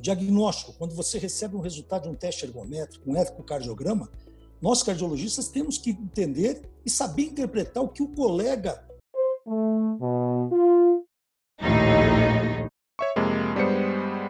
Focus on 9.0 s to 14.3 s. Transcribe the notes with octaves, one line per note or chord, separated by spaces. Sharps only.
C5
A3
B2
F4
A#1 D#2 A2 D#4
C#5 E5 C#6
F2 C3 G#3 A#3
G2 G3 G#3 B3 C5 C#7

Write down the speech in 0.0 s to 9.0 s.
diagnóstico, quando você recebe um resultado de um teste ergométrico, um ecocardiograma, nós cardiologistas temos que entender e saber interpretar o que o colega